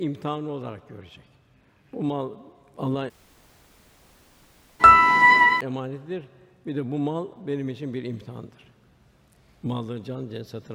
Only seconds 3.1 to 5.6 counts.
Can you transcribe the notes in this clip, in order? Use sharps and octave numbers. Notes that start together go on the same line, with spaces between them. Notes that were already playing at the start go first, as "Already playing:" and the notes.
B5 E6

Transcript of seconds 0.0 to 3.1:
imtihanı olarak görecek. Bu mal Allah'ın